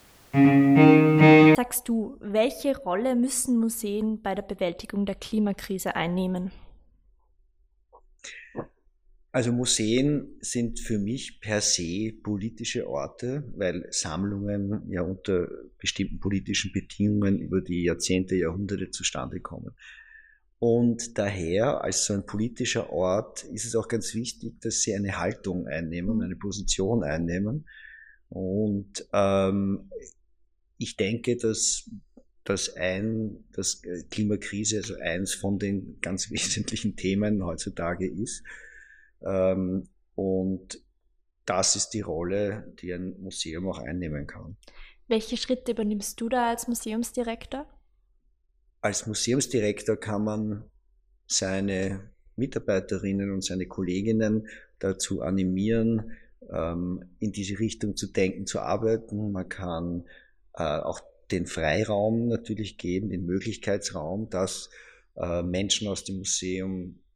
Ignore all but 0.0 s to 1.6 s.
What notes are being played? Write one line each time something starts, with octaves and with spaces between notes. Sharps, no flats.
C#3
D#3
D#3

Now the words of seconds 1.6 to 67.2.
sagst du, welche Rolle müssen Museen bei der Bewältigung der Klimakrise einnehmen? Also Museen sind für mich per se politische Orte, weil Sammlungen ja unter bestimmten politischen Bedingungen über die Jahrzehnte, Jahrhunderte zustande kommen. Und daher, als so ein politischer Ort, ist es auch ganz wichtig, dass sie eine Haltung einnehmen, eine Position einnehmen. Und ähm, ich denke, dass dass ein, dass Klimakrise also eins von den ganz wesentlichen Themen heutzutage ist. Ähm, und das ist die Rolle, die ein Museum auch einnehmen kann. Welche Schritte übernimmst du da als Museumsdirektor? Als Museumsdirektor kann man seine Mitarbeiterinnen und seine Kolleginnen dazu animieren, ähm, in diese Richtung zu denken, zu arbeiten. Man kann äh, auch den Freiraum natürlich geben, den Möglichkeitsraum, dass äh, Menschen aus dem Museum